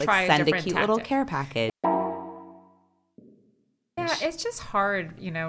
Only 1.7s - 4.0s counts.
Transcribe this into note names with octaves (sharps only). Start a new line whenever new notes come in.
F#2 E4 A#4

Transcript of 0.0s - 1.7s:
Like Try send a different cute little care package.